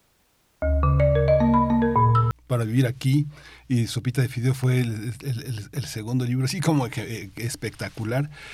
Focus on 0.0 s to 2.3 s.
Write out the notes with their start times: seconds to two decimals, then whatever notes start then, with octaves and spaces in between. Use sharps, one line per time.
0.62 D2
0.83 C#3
1.00 D5
1.15 A#4
1.28 D#5
1.40 A#3
1.54 B5
1.70 A#3
1.82 A#4
1.96 A#2
2.15 E6